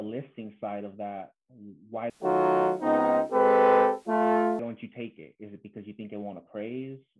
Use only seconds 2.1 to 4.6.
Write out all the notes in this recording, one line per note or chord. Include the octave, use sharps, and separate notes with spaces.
D#3 F#3 A3 D#4 F4 F#4
C#2 B3 C4 D#4
G#3 C4 G4 A4 B4
A3 F4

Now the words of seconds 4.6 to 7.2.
don't you take it? Is it because you think it won't appraise,